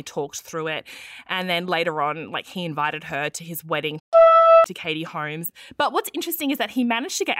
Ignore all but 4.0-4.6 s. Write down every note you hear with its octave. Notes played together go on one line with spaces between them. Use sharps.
E5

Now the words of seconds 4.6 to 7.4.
to Katie Holmes. But what's interesting is that he managed to get